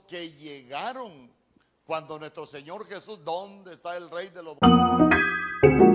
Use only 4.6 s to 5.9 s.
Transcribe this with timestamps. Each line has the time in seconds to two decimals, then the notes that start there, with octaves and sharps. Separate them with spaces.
4.62 F2 A#3 B3 F#5 D#6 F#7
4.99 D#4
5.11 D6 G6 G#6 B6 D#7
5.63 D2 C4 G#4 C#7 E7
5.78 F3 G#3 A#3 D4 F#4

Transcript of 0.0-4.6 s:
que llegaron cuando nuestro Señor Jesús, ¿dónde está el rey de los